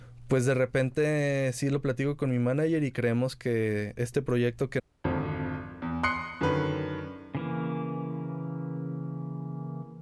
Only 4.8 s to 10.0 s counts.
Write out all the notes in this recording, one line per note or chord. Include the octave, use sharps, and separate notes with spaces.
G#1 F2 D3
E2
C6 D#6 F#6 C7 C#7
F#2 D3 D#3 B4
C#3 E3 A#3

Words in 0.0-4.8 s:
Pues de repente sí lo platico con mi manager y creemos que este proyecto que